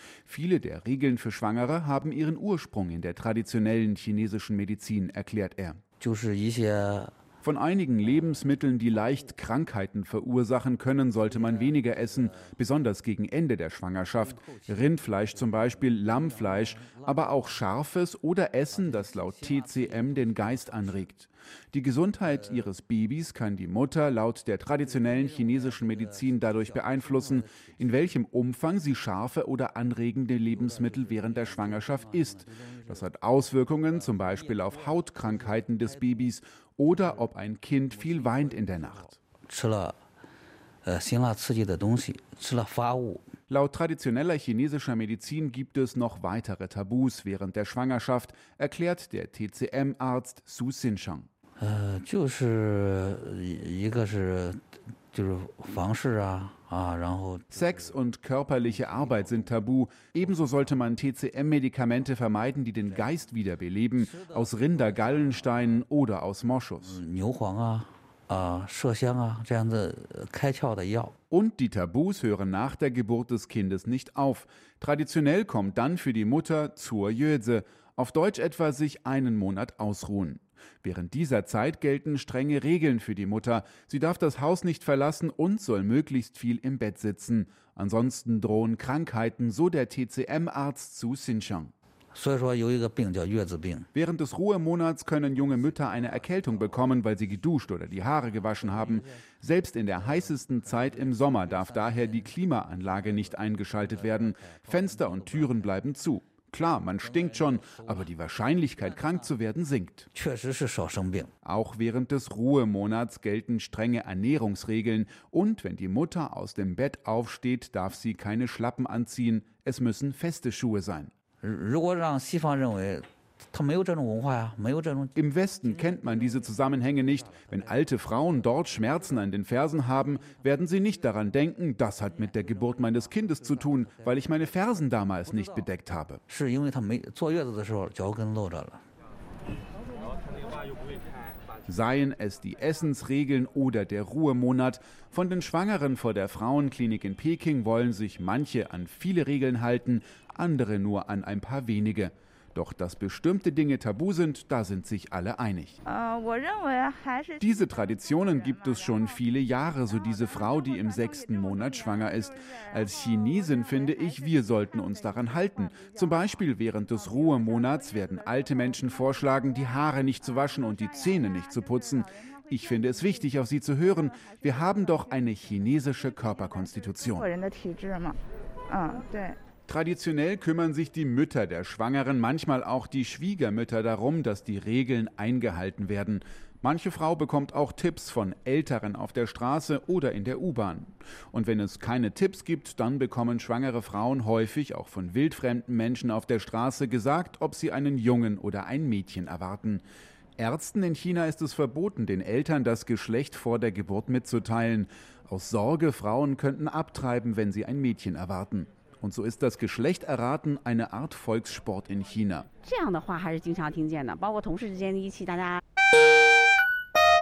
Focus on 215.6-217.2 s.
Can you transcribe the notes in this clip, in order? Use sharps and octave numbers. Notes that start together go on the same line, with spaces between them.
G5
A#4
F#6
D#5 F5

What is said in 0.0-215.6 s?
Viele der Regeln für Schwangere haben ihren Ursprung in der traditionellen chinesischen Medizin, erklärt er. Von einigen Lebensmitteln, die leicht Krankheiten verursachen können, sollte man weniger essen, besonders gegen Ende der Schwangerschaft. Rindfleisch zum Beispiel, Lammfleisch, aber auch scharfes oder Essen, das laut TCM den Geist anregt. Die Gesundheit ihres Babys kann die Mutter laut der traditionellen chinesischen Medizin dadurch beeinflussen, in welchem Umfang sie scharfe oder anregende Lebensmittel während der Schwangerschaft isst. Das hat Auswirkungen zum Beispiel auf Hautkrankheiten des Babys oder ob ein Kind viel weint in der Nacht. Laut traditioneller chinesischer Medizin gibt es noch weitere Tabus während der Schwangerschaft, erklärt der TCM-Arzt Su Xinsheng. Sex und körperliche Arbeit sind tabu. Ebenso sollte man TCM-Medikamente vermeiden, die den Geist wiederbeleben, aus Rindergallensteinen oder aus Moschus. Und die Tabus hören nach der Geburt des Kindes nicht auf. Traditionell kommt dann für die Mutter zur Jöse, auf Deutsch etwa sich einen Monat ausruhen. Während dieser Zeit gelten strenge Regeln für die Mutter. Sie darf das Haus nicht verlassen und soll möglichst viel im Bett sitzen. Ansonsten drohen Krankheiten, so der TCM-Arzt Su Xinchang. Während des Ruhemonats können junge Mütter eine Erkältung bekommen, weil sie geduscht oder die Haare gewaschen haben. Selbst in der heißesten Zeit im Sommer darf daher die Klimaanlage nicht eingeschaltet werden. Fenster und Türen bleiben zu. Klar, man stinkt schon, aber die Wahrscheinlichkeit, krank zu werden, sinkt. Auch während des Ruhemonats gelten strenge Ernährungsregeln und wenn die Mutter aus dem Bett aufsteht, darf sie keine Schlappen anziehen, es müssen feste Schuhe sein. Im Westen kennt man diese Zusammenhänge nicht. Wenn alte Frauen dort Schmerzen an den Fersen haben, werden sie nicht daran denken, das hat mit der Geburt meines Kindes zu tun, weil ich meine Fersen damals nicht bedeckt habe. Seien es die Essensregeln oder der Ruhemonat, von den Schwangeren vor der Frauenklinik in Peking wollen sich manche an viele Regeln halten, andere nur an ein paar wenige. Doch dass bestimmte Dinge tabu sind, da sind sich alle einig. Diese Traditionen gibt es schon viele Jahre, so diese Frau, die im sechsten Monat schwanger ist. Als Chinesin finde ich, wir sollten uns daran halten. Zum Beispiel während des Ruhemonats werden alte Menschen vorschlagen, die Haare nicht zu waschen und die Zähne nicht zu putzen. Ich finde es wichtig, auf sie zu hören. Wir haben doch eine chinesische Körperkonstitution. Traditionell kümmern sich die Mütter der Schwangeren, manchmal auch die Schwiegermütter darum, dass die Regeln eingehalten werden. Manche Frau bekommt auch Tipps von Älteren auf der Straße oder in der U-Bahn. Und wenn es keine Tipps gibt, dann bekommen schwangere Frauen häufig auch von wildfremden Menschen auf der Straße gesagt, ob sie einen Jungen oder ein Mädchen erwarten. Ärzten in China ist es verboten, den Eltern das Geschlecht vor der Geburt mitzuteilen. Aus Sorge, Frauen könnten abtreiben, wenn sie ein Mädchen erwarten. Und so ist das Geschlecht erraten eine Art Volkssport in China.